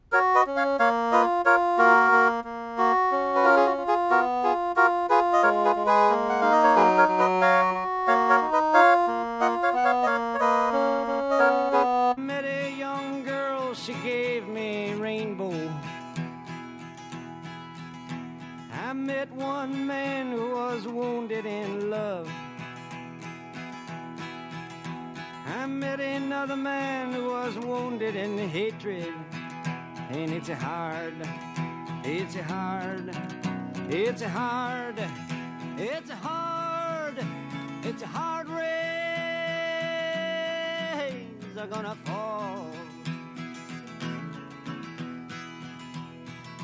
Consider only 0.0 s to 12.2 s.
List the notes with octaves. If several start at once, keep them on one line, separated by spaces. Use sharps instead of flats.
F#4 A#4 C#5
B4 D#5
C#4
C#5 F5
A#3 C#5 F5
F4 B4 D#5
F4 A#4 C#5
A#3 F#4 A#4
A#3
A#3
F#4
C#4
B4
F4 A#4
G#4
F#4
F4
G#4
B3 F#4 A#4
F4 G#4
F4 F#4 A#4
F4 G#4 B4
D#5
G#3 A#4 C#5
G#4 B4
G#3
G#4 B4
A#3
F#5
D#4 F5
D#5
C#5
F#3 G#4 B4
A#4 C#5
F#3
B4 D#5
F#4 C#5 F5
F#4
A#3 C#5 F5
A#4 C#5
D#4
B4 D#5
F4 C#5 F5
A#3
F4 D#5 F#5
C#5 F5
B3 F#5
C#5 F5
D#5
A#3 C#5 F5
C#5
A#3 B4 D#5
C#4
C#4
D#5
B3 A#4 C#5
B3 G#4 B4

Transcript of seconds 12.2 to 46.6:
met a young girl, she gave me rainbow. I met one man who was wounded in love. I met another man who was wounded in hatred. And it's hard, it's hard, it's hard, it's hard, it's hard rains are gonna fall.